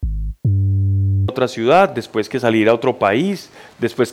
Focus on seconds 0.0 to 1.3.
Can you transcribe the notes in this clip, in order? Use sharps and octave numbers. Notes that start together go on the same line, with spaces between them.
G#1
G2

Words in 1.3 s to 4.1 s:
otra ciudad, después que salir a otro país, después